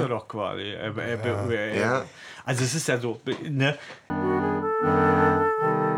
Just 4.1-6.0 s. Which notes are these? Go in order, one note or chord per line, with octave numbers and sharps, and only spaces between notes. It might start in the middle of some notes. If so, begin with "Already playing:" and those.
Already playing: F#2 D#3 G3 B3 D4
F#4
G#4
A4
F#2 D#3 G3 B3 D4
C3 D#3 G3 B3 D#4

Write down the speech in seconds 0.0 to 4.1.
er doch quasi. Er, er, Ja. Also es ist ja so, ne?